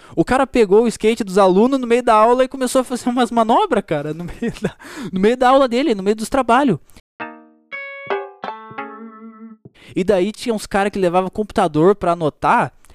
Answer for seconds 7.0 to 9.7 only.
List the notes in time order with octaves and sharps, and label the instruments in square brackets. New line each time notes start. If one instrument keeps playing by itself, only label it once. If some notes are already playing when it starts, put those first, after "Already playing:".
[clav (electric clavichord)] A#3 D#4 A5
[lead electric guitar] C#5
[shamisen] G4 G#5 [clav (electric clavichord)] B4 C5 F#5
[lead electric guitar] A3 [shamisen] C4 A5
[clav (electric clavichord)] C#4 G#4 A4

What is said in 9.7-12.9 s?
E daí tinha uns caras que levavam computador para anotar.